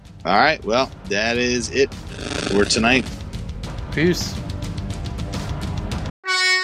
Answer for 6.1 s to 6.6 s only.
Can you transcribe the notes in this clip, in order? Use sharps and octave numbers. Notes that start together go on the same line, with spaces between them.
F#4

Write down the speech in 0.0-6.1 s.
All right, well, that is it for tonight. Peace.